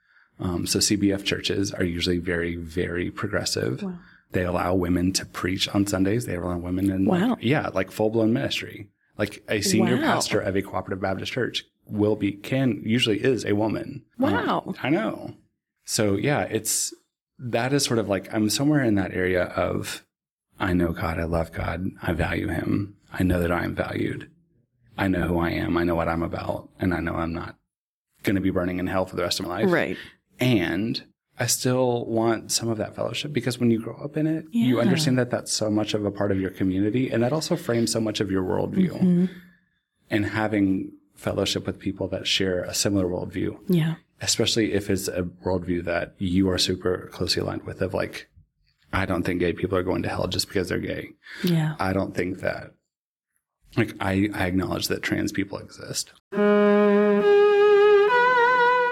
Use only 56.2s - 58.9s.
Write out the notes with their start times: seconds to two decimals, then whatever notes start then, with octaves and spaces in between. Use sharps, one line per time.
56.35 G#3
57.23 G#4
58.10 B4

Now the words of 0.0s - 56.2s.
Um, so CBF churches are usually very, very progressive. They allow women to preach on Sundays. They allow women in, like- Wow. yeah, like full blown ministry. Like a senior Wow. pastor of a cooperative Baptist church will be, can, usually is a woman. Wow. Um, I know. So yeah, it's, that is sort of like, I'm somewhere in that area of, I know God, I love God, I value him, I know that I am valued, I know who I am, I know what I'm about, and I know I'm not going to be burning in hell for the rest of my life. Right. And I still want some of that fellowship because when you grow up in it, you understand that that's so much of a part of your community and that also frames so much of your worldview. Mm-hmm. And having fellowship with people that share a similar worldview, Yeah. especially if it's a worldview that you are super closely aligned with of like, I don't think gay people are going to hell just because they're gay. Yeah. I don't think that. Like I, I acknowledge that trans people exist.